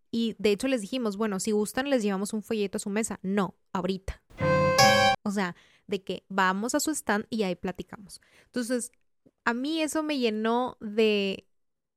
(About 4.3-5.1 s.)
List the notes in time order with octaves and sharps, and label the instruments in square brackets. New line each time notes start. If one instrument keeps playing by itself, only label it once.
[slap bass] F#2 D3 E3 [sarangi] C5
[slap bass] C2 G#2 [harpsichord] C#5 [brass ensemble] G5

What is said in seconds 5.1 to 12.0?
O sea, de que vamos a su stand y ahí platicamos. Entonces, a mí eso me llenó de,